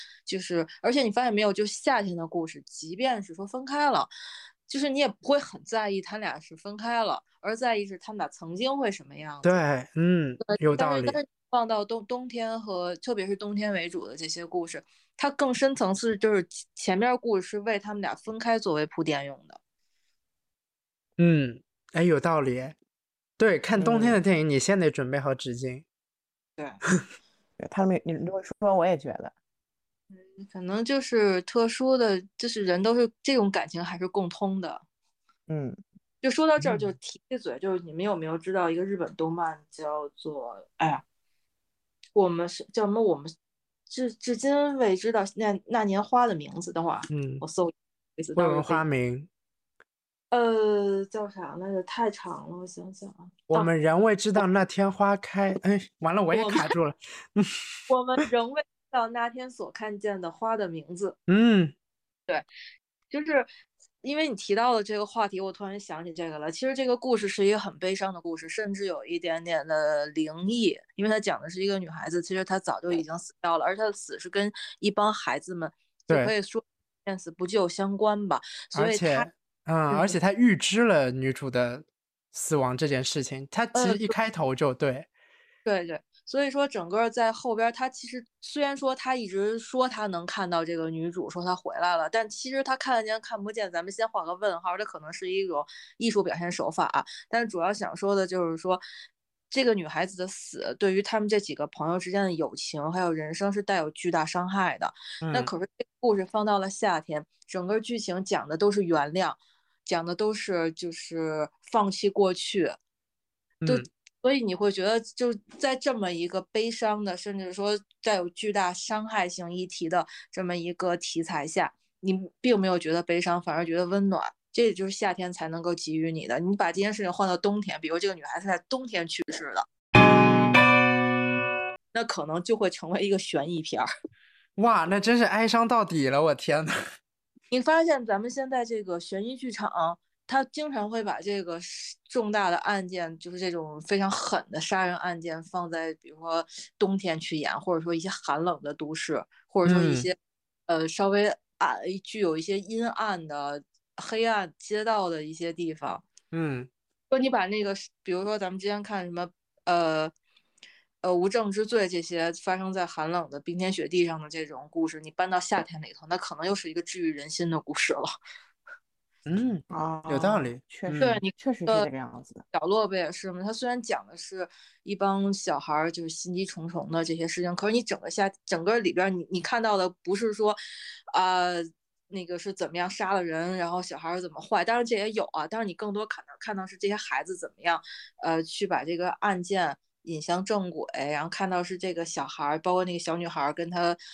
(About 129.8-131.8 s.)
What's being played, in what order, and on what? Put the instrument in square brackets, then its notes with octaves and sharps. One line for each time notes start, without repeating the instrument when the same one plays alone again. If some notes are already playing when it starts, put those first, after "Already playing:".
[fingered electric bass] B2 [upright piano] D3 F#3 G#3 [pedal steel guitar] G#5 C6 D6
[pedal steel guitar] F#4 C5 D6 [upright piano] D5 B5 A6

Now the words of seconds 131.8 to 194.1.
那可能就会成为一个悬疑片儿。哇，那真是哀伤到底了，我天呐。你发现咱们现在这个悬疑剧场，它经常会把这个重大的案件，就是这种非常狠的杀人案件，放在比如说冬天去演，或者说一些寒冷的都市，或者说一嗯些、呃稍微暗、具有一些阴暗的黑暗街道的一些地方。嗯说你把那个，比如说咱们之前看什么，呃，呃，无证之罪这些发生在寒冷的冰天雪地上的这种故事，你搬到夏天里头，那可能又是一个治愈人心的故事了。嗯，啊，有道理确实，嗯对你确实是呃这个样子的。角落不也是吗？他虽然讲的是一帮小孩儿就是心机重重的这些事情，可是你整个下整个里边儿你你看到的不是说，啊、那个是怎么样杀了人，然后小孩儿怎么坏，当然这也有啊，但是你更多看到看到是这些孩子怎么样，呃，去把这个案件引向正轨，然后看到是这个小孩，包括那个小女孩跟他